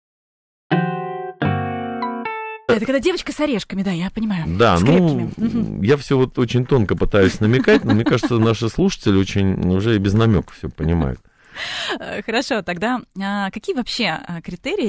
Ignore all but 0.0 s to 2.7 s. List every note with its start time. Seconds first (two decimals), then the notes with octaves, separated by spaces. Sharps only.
0.72 D#3 F3 F#4 G4 C5
1.42 G2 D3 A#3 C4 F#4
2.02 B5
2.25 A4